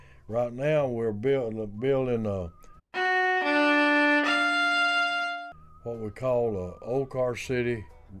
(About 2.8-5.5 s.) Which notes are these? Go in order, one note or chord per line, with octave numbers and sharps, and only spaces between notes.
F#4
D4
F5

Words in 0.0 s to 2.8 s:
Right now, we're build, building a,